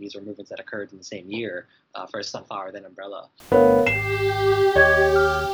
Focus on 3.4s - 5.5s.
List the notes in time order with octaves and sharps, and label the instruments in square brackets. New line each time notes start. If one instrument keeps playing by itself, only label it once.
[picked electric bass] G1 A3 D4 [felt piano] B3 [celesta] A#4 C#5 F5
[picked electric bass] G#1 [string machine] G4 [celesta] C7 [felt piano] E7
[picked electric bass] D#2 [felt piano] C#5 [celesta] D#5 G#6
[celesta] F6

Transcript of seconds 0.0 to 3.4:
These were movements that occurred in the same year, uh, first Sunflower, then Umbrella.